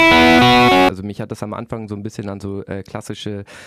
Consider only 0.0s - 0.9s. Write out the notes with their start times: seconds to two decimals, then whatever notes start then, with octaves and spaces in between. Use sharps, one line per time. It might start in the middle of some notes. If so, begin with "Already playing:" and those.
Already playing: E4
0.11 B3
0.42 F#4
0.71 C#4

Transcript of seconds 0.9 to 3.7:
Also mich hat das am Anfang so ein bisschen an so äh, klassische